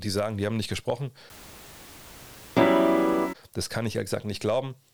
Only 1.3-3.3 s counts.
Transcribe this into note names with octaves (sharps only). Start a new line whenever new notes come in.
E3 F#3 G3 B3 C#4 E4